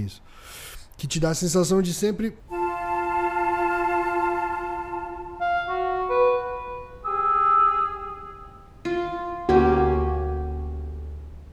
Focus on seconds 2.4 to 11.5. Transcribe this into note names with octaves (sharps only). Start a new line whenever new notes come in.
F4 A5
F5
F#4
B4
G4 G#4 E6
F4
D2 A#3 C#4 F#4 G4